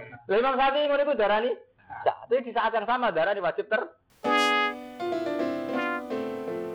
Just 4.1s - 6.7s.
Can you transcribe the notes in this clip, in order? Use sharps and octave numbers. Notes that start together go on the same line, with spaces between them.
B3 D4 G#4
F4
E4
D4
C4 E4
C4
B3 D4 F4
A3 C4
F3 A3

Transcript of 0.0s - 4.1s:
Lah Imam Syafi'i ngono iku darani sah. Tapi di saat yang sama darani wajib ter